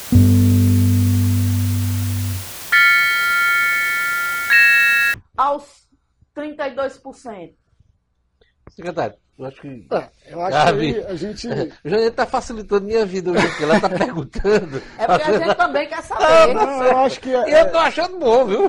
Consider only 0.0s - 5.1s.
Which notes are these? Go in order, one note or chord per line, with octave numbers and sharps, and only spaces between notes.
G2 B3
F6 A6 B6 C#7
G#6 A#6 E7